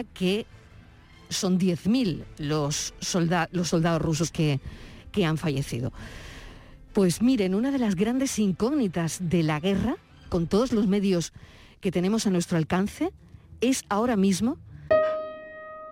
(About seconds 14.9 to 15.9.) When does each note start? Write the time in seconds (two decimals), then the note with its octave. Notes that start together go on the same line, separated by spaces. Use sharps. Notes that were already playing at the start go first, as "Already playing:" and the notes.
14.91 D#5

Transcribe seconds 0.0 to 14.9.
que son 10.000 los, los soldados rusos que, que han fallecido. Pues miren, una de las grandes incógnitas de la guerra, con todos los medios que tenemos a nuestro alcance, es ahora mismo